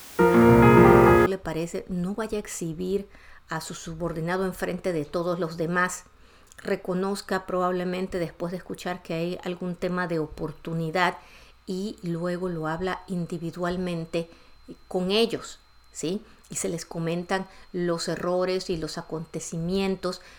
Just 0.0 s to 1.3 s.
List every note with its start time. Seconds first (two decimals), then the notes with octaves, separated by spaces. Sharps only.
0.19 F3 A#4
0.34 A#2
0.41 A#4
0.48 C2
0.62 C2 G#4
0.77 F3
0.85 G4
0.91 A#2
1.06 F3 G#4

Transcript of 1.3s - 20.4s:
le parece, no vaya a exhibir a su subordinado enfrente de todos los demás. Reconozca probablemente después de escuchar que hay algún tema de oportunidad y luego lo habla individualmente con ellos, ¿sí? Y se les comentan los errores y los acontecimientos.